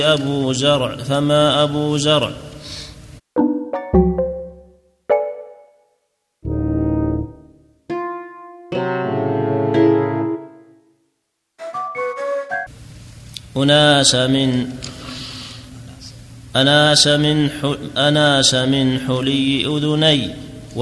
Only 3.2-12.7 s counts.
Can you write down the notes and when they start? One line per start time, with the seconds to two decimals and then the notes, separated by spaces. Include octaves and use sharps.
3.36 B3 D4 D#4 B4
3.73 C#5 F#5 A#5 D6 A6 C#7
3.93 C#2 F3 F#3 F#4 G5 B6
4.18 C5
5.10 A4 B4 D5 F5 G#5 C#7
6.45 D1 A1 D#2 D#4
7.90 F4
8.72 C3 F#3
9.04 A2 C#3 A3
9.74 E4 G#4 A#4
11.60 E5
11.74 F#5 D6
11.95 B4 C#6 C#7
12.17 C#5
12.50 F5 F#5 G6 G#6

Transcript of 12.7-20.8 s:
أناس من أناس من. أناس من حلي أذني